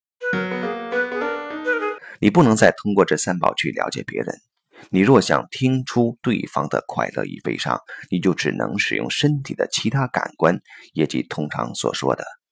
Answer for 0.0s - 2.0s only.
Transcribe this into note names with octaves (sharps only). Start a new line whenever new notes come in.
B4
F#3 A#4
B3
A#3 G#4
B3 B4
B3 G#4
D4 A#4
D#4
B4
A#4
G#4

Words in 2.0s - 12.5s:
你不能再通过这三宝去了解别人。你若想听出对方的快乐与悲伤，你就只能使用身体的其他感官，也即通常所说的